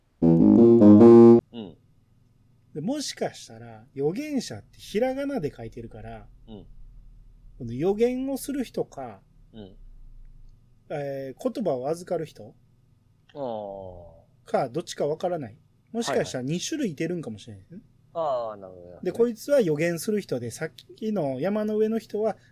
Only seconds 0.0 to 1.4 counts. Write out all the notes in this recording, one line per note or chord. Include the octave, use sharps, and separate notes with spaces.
E2
G#1
A#2
G#2
A#2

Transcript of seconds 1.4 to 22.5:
う。うん。でもしかしたら、預言者ってひらがなで書いてるから、うん。この予言をする人か、うん。えー言葉を預かる人あか、どっちかわからない。もしかしたら2種類いてるんかもしれないですね。あ。ああ、なるほど。で、こいいつは予言する人で、さっきの山の上の人は